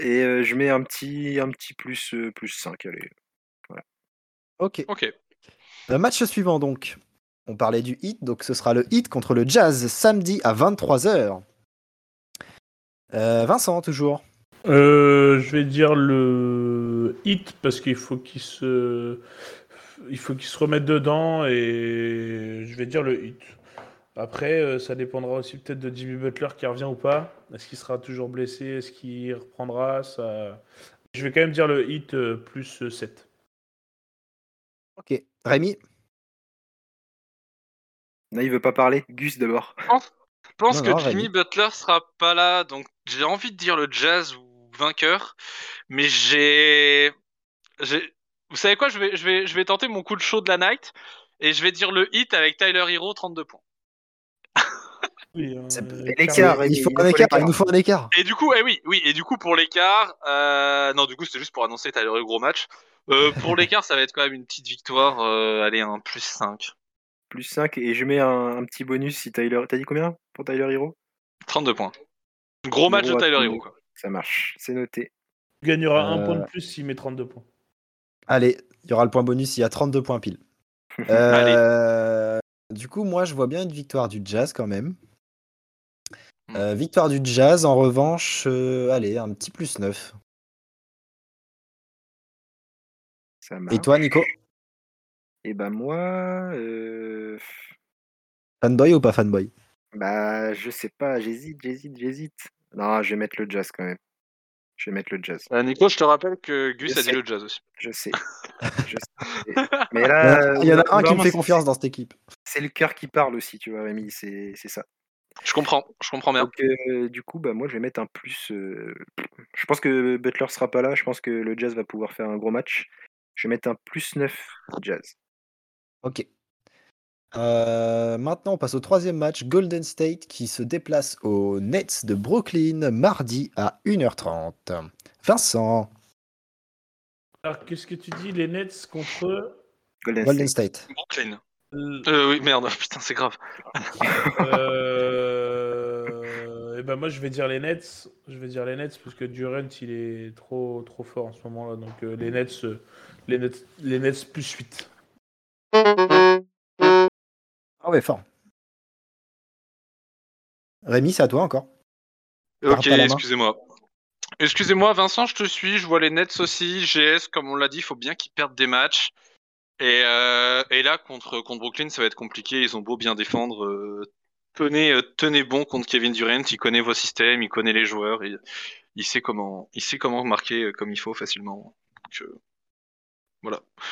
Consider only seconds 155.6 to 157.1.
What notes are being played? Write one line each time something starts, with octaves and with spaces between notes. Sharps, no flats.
A3
G#3
F#3
D#3 F#3
D#3 F#3